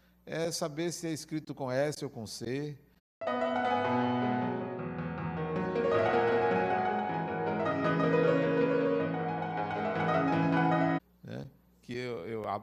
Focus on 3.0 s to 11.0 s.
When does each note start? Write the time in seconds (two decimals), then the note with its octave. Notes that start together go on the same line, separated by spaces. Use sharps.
3.21 E5
3.27 B3 D#5
3.41 E5
3.46 B3
3.56 F#5
3.65 B3
3.70 G#5
3.85 B2
4.03 B2
4.22 G#3
4.42 F#3
4.61 F#3
4.79 E2
4.99 E2
5.18 E2
5.37 D#3
5.56 F#3
5.75 A#3
5.84 C#5
5.91 D#5
5.94 A#2 E5
6.06 F#5
6.13 A#3 G#5
6.27 F#5
6.32 A#3
6.42 G#5
6.51 F#3 F#5
6.56 G#5
6.70 G#3 F#5
6.78 G#5
6.85 F#5
6.89 G#3
6.99 F#5
7.09 E3 G#5
7.28 E3 A#4
7.46 G#3 A#4
7.60 E5
7.65 C#3 D#5
7.84 E3 D#5
8.00 D#5
8.03 A#3
8.13 B4
8.23 C#3 C#5
8.42 A#3
8.57 B4
8.61 A#3
8.70 C#5
8.80 A#3
8.85 C#5
9.00 E3 D#5
9.14 F#5
9.19 G#2
9.28 G#5
9.37 G#2 F#5
9.57 G#2 G#5
9.71 F#5
9.76 G#3
9.85 E5
9.95 E3 F#5
10.08 D#5
10.14 C#3 E5
10.28 G#5
10.32 E3
10.42 G#5
10.52 E3 F#5
10.71 C#3 D#5
10.81 E5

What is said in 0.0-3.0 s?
é saber se é escrito com S ou com C,